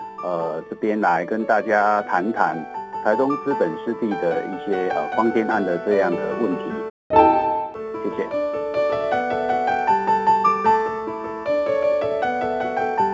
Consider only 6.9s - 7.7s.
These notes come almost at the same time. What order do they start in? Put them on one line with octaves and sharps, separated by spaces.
D#5 A4 A5 G5